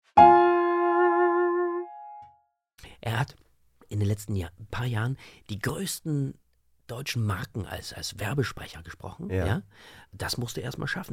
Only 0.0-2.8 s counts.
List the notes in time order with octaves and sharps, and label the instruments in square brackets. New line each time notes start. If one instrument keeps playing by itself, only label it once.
[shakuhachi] F4 [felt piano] F5 G#5